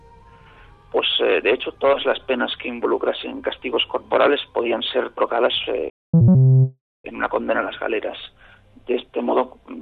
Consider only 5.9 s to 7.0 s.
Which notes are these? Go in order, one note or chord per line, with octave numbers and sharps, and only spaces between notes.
E3
A#2
F#3
C3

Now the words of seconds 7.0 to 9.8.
en una condena a las galeras. De este modo,